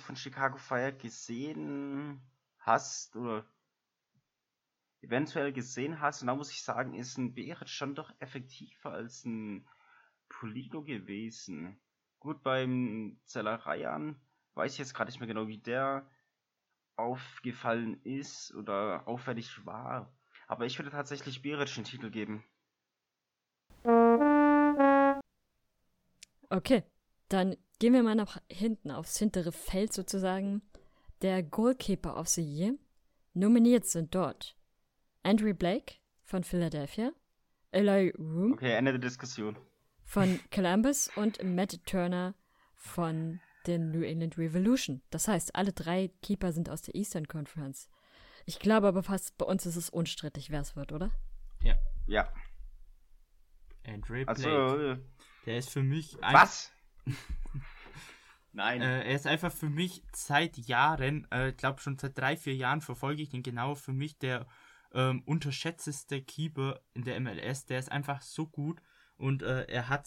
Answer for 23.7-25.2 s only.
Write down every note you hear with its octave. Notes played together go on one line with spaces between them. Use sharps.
A#3
D4
C#4